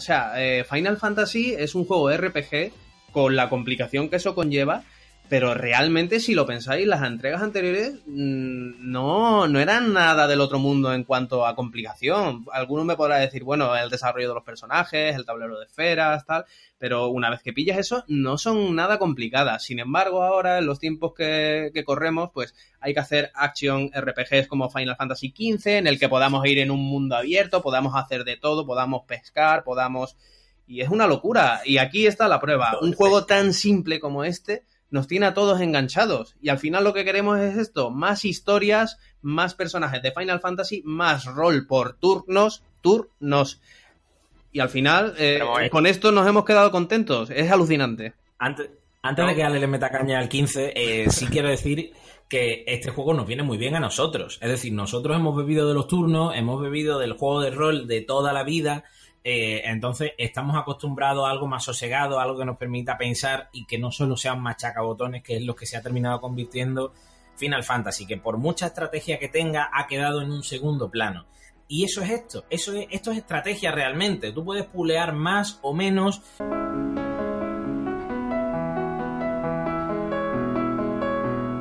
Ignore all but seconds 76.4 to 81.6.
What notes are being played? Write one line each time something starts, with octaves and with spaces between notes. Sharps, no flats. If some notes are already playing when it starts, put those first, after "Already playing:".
Already playing: G#3 C#4
E4
C#3
C#4
G#3
E4
C#3
F#4
B3
E5
E3
F#4
B3
E5
E3
E4
G#3
C#5
B2
E4
G#3
C#5
B2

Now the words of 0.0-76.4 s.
O sea, eh, Final Fantasy es un juego RPG con la complicación que eso conlleva, pero realmente si lo pensáis, las entregas anteriores mm, no, no eran nada del otro mundo en cuanto a complicación. Alguno me podrá decir, bueno, el desarrollo de los personajes, el tablero de esferas, tal, pero una vez que pillas eso, no son nada complicadas. Sin embargo, ahora, en los tiempos que, que corremos, pues hay que hacer action RPGs como Final Fantasy XV, en el que podamos ir en un mundo abierto, podamos hacer de todo, podamos pescar, podamos... Y es una locura. Y aquí está la prueba. Un juego tan simple como este nos tiene a todos enganchados. Y al final lo que queremos es esto, más historias, más personajes de Final Fantasy, más rol por turnos, turnos. Y al final, eh, con esto nos hemos quedado contentos. Es alucinante. Antes, antes de que Ale le meta caña al 15, eh, sí quiero decir que este juego nos viene muy bien a nosotros. Es decir, nosotros hemos bebido de los turnos, hemos bebido del juego de rol de toda la vida eh, entonces estamos acostumbrados a algo más sosegado, algo que nos permita pensar y que no solo sean machacabotones, que es lo que se ha terminado convirtiendo Final Fantasy, que por mucha estrategia que tenga ha quedado en un segundo plano. Y eso es esto, eso es, esto es estrategia realmente. Tú puedes pulear más o menos,